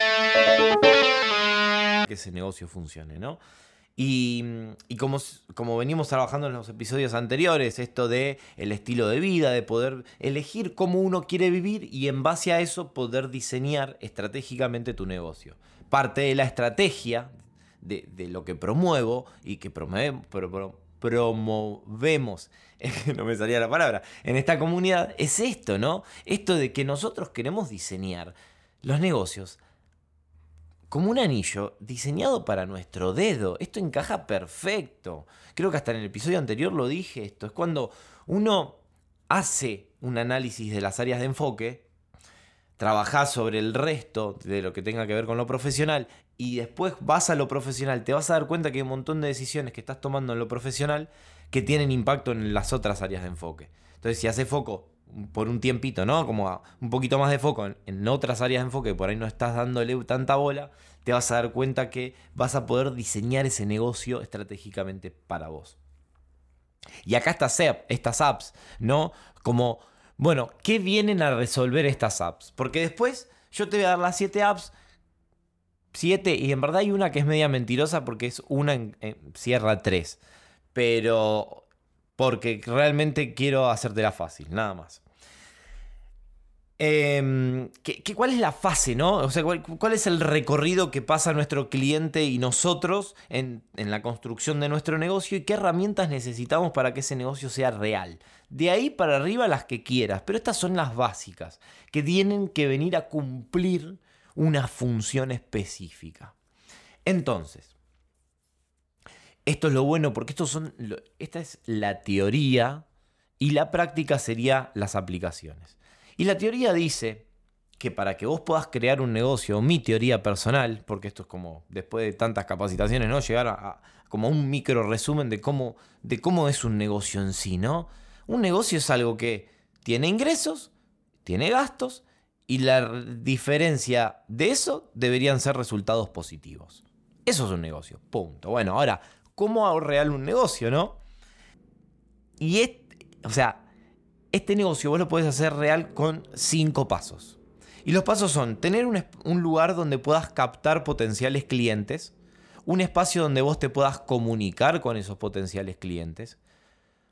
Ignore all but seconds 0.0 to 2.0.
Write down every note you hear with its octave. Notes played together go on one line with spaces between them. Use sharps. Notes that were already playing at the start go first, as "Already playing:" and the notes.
Already playing: A3
C#5 E5
C#5 E5
A4
G#4
C4 A4 C#5
C#4
C4
A3
G#3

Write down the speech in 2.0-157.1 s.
que ese negocio funcione, ¿no? Y, como, como, venimos trabajando en los episodios anteriores, esto de el estilo de vida, de poder elegir cómo uno quiere vivir y en base a eso poder diseñar estratégicamente tu negocio. Parte de la estrategia de, lo que promuevo y que promovemos, promovemos, no me salía la palabra, en esta comunidad es esto, ¿no? Esto de que nosotros queremos diseñar los negocios como un anillo diseñado para nuestro dedo. Esto encaja perfecto. Creo que hasta en el episodio anterior lo dije esto. Es cuando uno hace un análisis de las áreas de enfoque, trabaja sobre el resto de lo que tenga que ver con lo profesional y después vas a lo profesional, te vas a dar cuenta que hay un montón de decisiones que estás tomando en lo profesional que tienen impacto en las otras áreas de enfoque. Entonces, si hace foco por un tiempito, ¿no? Como un poquito más de foco en, otras áreas de enfoque, por ahí no estás dándole tanta bola, te vas a dar cuenta que vas a poder diseñar ese negocio estratégicamente para vos. Y acá estas, estas apps, ¿no? Como, bueno, ¿qué vienen a resolver estas apps? Porque después yo te voy a dar las 7 apps, 7, y en verdad hay una que es media mentirosa porque es una en, cierra 3. Pero porque realmente quiero hacértela fácil, nada más. Em, cuál es la fase, no? O sea, ¿cuál, es el recorrido que pasa nuestro cliente y nosotros en, en, la construcción de nuestro negocio y qué herramientas necesitamos para que ese negocio sea real? De ahí para arriba las que quieras, pero estas son las básicas, que tienen que venir a cumplir una función específica. Entonces, esto es lo bueno porque estos son, esta es la teoría y la práctica sería las aplicaciones. Y la teoría dice que para que vos puedas crear un negocio, mi teoría personal, porque esto es como después de tantas capacitaciones, ¿no? Llegar a, como un micro resumen de cómo, de cómo es un negocio en sí, ¿no? Un negocio es algo que tiene ingresos, tiene gastos, y la diferencia de eso deberían ser resultados positivos. Eso es un negocio, punto. Bueno, ahora, ¿cómo hago real un negocio, no? Y, este, o sea, este negocio vos lo puedes hacer real con cinco pasos. Y los pasos son tener un, lugar donde puedas captar potenciales clientes, un espacio donde vos te puedas comunicar con esos potenciales clientes,